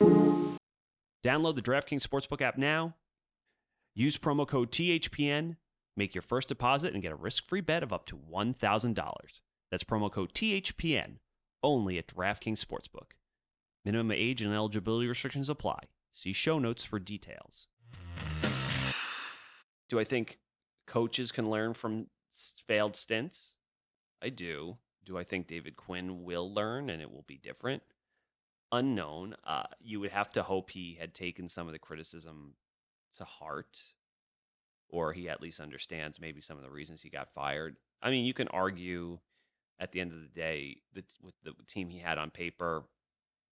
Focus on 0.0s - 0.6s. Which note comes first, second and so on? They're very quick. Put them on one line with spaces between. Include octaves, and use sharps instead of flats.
G#3 F3 D3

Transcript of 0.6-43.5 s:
Download the DraftKings Sportsbook app now. Use promo code THPN, make your first deposit, and get a risk free bet of up to $1,000. That's promo code THPN only at DraftKings Sportsbook. Minimum age and eligibility restrictions apply. See show notes for details. Do I think coaches can learn from failed stints? I do. Do I think David Quinn will learn and it will be different? Unknown. Uh, you would have to hope he had taken some of the criticism to heart, or he at least understands maybe some of the reasons he got fired. I mean, you can argue at the end of the day that with the team he had on paper